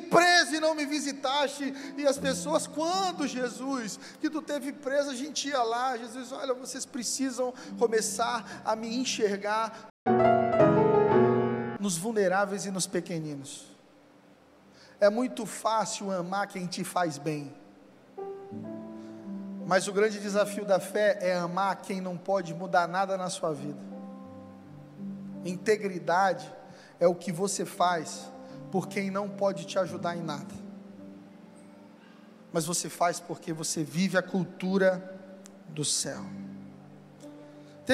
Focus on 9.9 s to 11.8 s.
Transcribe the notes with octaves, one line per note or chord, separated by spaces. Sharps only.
B2 F#3 A#3 F#5
E5
F5
E5
C#3 E3 G#3 D#5
A4
G#4
A4
B2 F#3 A#3 G#4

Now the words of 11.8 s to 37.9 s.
nos vulneráveis e nos pequeninos. É muito fácil amar quem te faz bem. Mas o grande desafio da fé é amar quem não pode mudar nada na sua vida. Integridade é o que você faz por quem não pode te ajudar em nada. Mas você faz porque você vive a cultura do céu. Tem